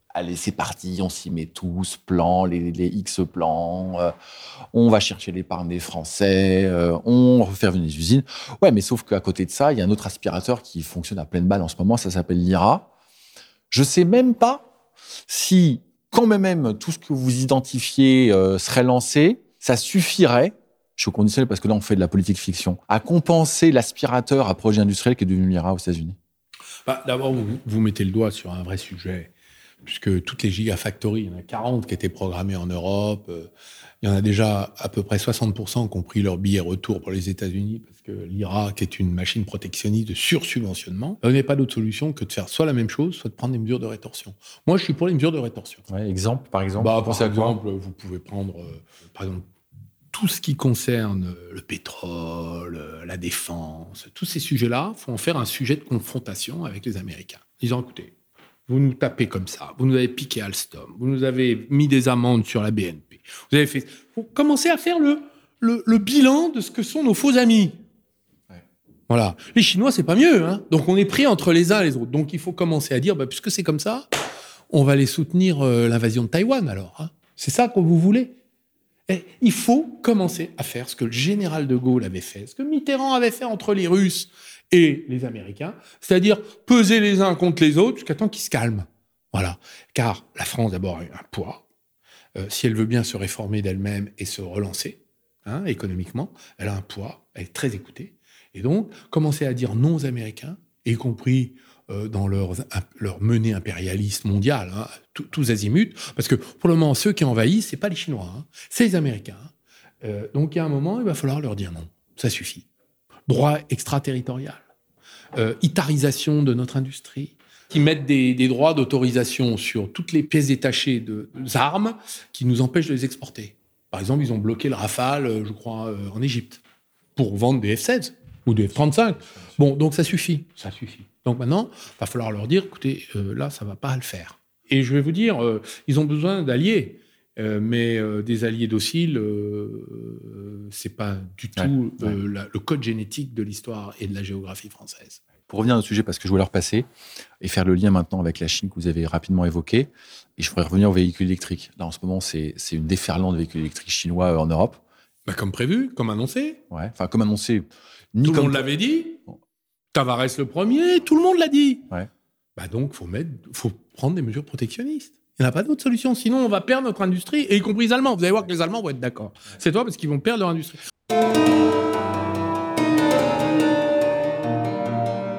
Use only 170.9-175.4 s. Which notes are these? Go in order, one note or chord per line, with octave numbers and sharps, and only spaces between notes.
A3 F4
E4
G2 D#4
E4
G2
G2
G2
E3
E3
E3
D#3 D#4
D#2 D4
C4
G#3 C#4
D#3 D#4
D#3 D4
D#2
D#3
D#3
A#2
G3
A#2
G3